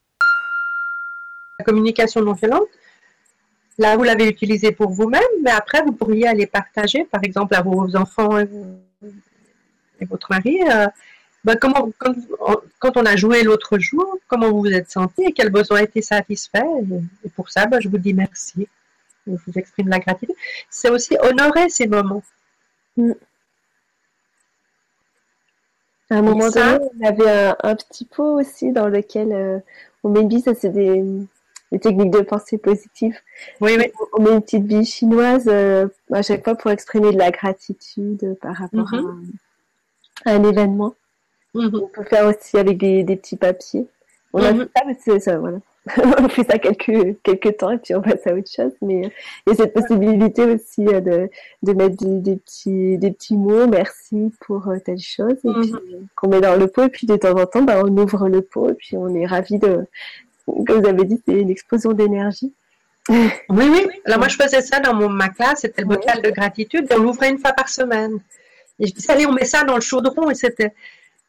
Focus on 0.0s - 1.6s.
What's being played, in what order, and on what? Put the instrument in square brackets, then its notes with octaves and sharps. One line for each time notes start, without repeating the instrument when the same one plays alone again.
[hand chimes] F6